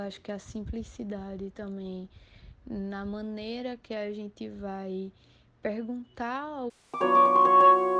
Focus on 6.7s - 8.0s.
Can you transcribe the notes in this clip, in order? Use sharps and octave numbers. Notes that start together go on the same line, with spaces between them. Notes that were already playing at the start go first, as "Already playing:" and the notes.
D6
F#3 B3 D4 F4 C#5 C#6
D6
C#6
C6
C#5 C#6
C#5 C#6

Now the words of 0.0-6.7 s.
acho que a simplicidade também na maneira que a gente vai perguntar ao